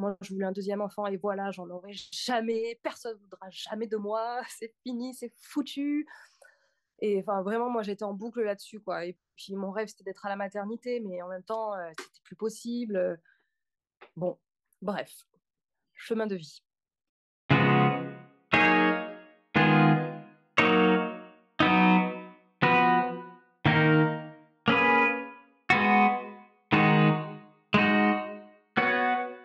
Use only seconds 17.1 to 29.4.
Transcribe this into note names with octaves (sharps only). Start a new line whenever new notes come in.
C#3 F3 G#3 B3 F#4
F#3 A#3 D#4 G#4 C#5
D#3 G#3 B3 F4 G#4
F#3 A#3 D#4 A#4 C#5
F#3 B3 D#4
F3 B3 F#4 B4
D#3 A#3 D#4 A#4
A#3 C#4 G#4 B4
G#3 B3 F#4
D#3 G#3 D#4 F#4
G#3 D#4 F#4
B3 F#4 C#5